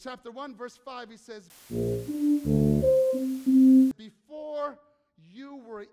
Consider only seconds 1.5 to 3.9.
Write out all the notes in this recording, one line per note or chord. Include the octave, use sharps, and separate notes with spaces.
A#1
D4
D2
C5
C4
C4